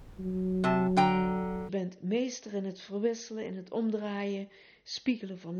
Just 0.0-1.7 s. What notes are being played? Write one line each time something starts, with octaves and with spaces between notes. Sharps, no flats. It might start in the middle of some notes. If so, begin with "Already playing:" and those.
F#3
C3 A5
D3 G5 A#5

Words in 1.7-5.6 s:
bent meester in het verwisselen, in het omdraaien, spiegelen van